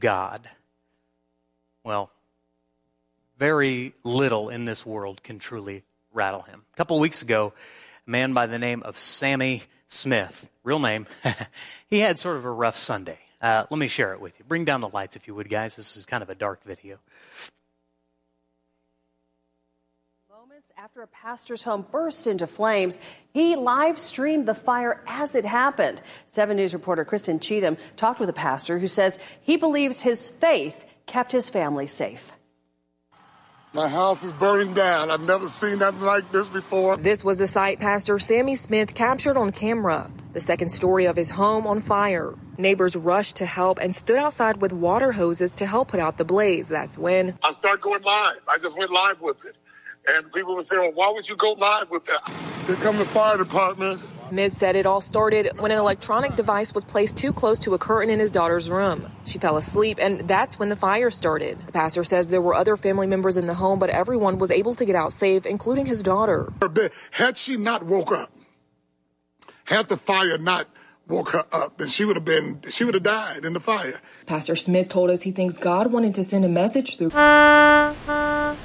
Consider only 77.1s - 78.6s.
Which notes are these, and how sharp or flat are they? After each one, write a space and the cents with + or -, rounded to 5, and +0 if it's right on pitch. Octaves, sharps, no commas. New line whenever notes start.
D4 +20
D4 +15